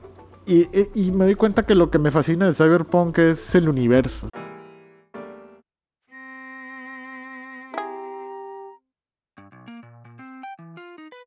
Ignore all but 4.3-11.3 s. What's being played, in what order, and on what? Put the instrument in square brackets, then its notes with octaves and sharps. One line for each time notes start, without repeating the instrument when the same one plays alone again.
[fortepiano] G#2 E3 G3 G#3 A#3
E2 G3 A3 A#3 D4
[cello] C4 [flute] A#6
[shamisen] E4 G#4 [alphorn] G4 [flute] A#5
[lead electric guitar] G2
B1
A#3
A#2
A#2
C4
G5
E3
F4
D#4
B4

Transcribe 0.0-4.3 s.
Y, me doy cuenta que lo que me fascina de Cyberpunk es el universo, o